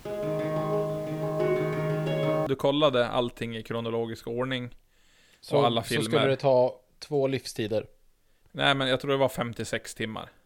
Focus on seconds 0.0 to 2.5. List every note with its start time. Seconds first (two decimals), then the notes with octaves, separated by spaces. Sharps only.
0.05 G#3
0.23 D#3
0.39 D#3
0.56 G#3
0.73 G#3
0.89 D#3
1.07 D#3
1.22 G#3
1.39 G#3 F#4
1.56 D#3
1.72 D#3 A#4
1.90 G#3
2.06 G#3 C#5
2.23 D#3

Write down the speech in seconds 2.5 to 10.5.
du kollade allting i kronologisk ordning, Så, Och alla så filmer. skulle det ta två livstider. nej men jag tror det var 56 timmar